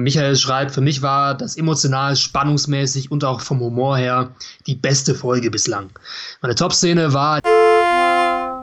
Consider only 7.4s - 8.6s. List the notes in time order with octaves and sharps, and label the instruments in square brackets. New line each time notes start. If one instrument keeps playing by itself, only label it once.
[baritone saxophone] F4 [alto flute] A4
[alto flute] C4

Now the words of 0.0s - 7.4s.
Michael schreibt, für mich war das emotional, spannungsmäßig und auch vom Humor her die beste Folge bislang. Meine Top-Szene war